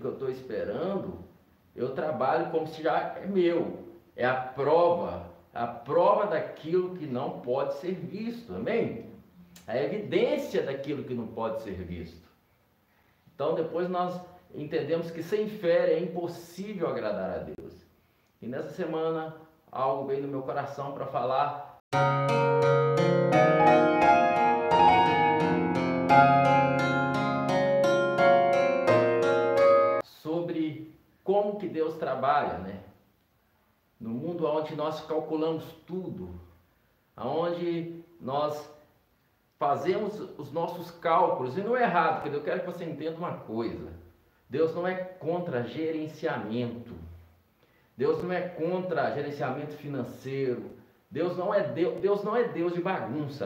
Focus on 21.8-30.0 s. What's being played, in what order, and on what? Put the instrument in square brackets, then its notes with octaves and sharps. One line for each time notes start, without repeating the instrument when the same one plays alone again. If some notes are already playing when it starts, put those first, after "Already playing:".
[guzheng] C#3 [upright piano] F#5 A#5
[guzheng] A#3
C#3
F3
[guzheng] D#3 [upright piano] D#5 F#5
[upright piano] G#5
[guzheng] F4 [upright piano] D#5 F#5
[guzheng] C5 [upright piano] F5 G#5
[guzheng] A#3
[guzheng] F2 [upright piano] A#5
[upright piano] G#5
F#5 A#5
[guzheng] D#3
F2
C3
[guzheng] C#3 [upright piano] F5 G#5
[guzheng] C4
F4
G#3
F#3
F4
[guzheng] F#3 [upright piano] C#5 F5
[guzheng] C4
[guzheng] A#2 [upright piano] C5 D#5
[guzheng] C#4
[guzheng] G#4 [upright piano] C#5